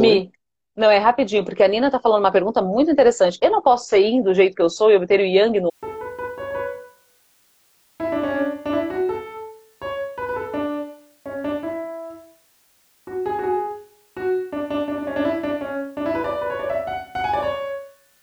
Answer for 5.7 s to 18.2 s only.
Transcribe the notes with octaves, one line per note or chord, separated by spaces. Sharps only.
A4
B4
B4
C#5
C#5
B4
E4
D4
C#4
D4
D4
E4
F#4
A4
C#5
B4
B4
A4
D4
C#4
D4
E4
F#4
G#4
F#4
G#4
F#4
D4
D4
D4
D4
C#4
D4
E4
D4
C#4
D4
E4
B4
D5
B4
C#5
D5
E5
F#5
F#5
G#5
D5
C#5